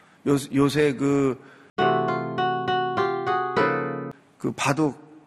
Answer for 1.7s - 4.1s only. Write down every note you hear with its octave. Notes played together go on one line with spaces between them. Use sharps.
C3 E3 A3 F#4
F4
F#4
F#4
F4 G4
F#4 G#4
C#3 F3 A#3 D#4 A4 B4